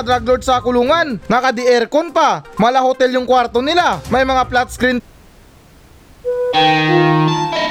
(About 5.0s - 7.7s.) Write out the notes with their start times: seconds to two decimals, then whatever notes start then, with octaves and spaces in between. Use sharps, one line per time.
6.25 B4
6.54 D#3 G5
6.88 F4
7.28 A5
7.53 E4 D#5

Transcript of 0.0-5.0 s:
drug lord sa kulungan, naka-aircon pa, mala hotel yung kwarto nila, may mga flat screen